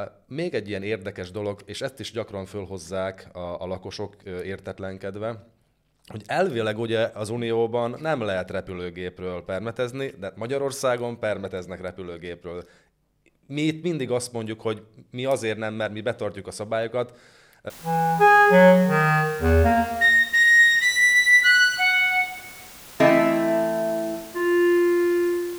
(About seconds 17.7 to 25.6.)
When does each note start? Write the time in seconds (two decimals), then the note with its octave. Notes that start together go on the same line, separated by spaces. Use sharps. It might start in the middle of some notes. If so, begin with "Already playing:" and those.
17.83 E3
18.20 G#4
18.52 F#3
18.86 D#3
19.41 E2
19.64 A#3
20.01 A#6
20.34 A#6
20.81 B6
21.43 F#6
21.78 F#5
23.00 E3 A3 C4 E4 D#5 E5
24.35 F4